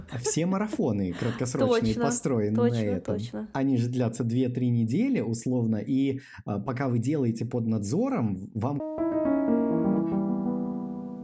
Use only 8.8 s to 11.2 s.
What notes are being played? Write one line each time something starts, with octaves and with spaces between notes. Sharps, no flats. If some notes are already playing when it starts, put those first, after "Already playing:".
Already playing: D#4
E4
D#4
C#4
A#3
E3
G3
E3
G3
B3
B3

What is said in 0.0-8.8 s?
А все марафоны краткосрочные построены на этом. Они же длятся 2-3 недели, условно, и а, пока вы делаете делаете под надзором, вам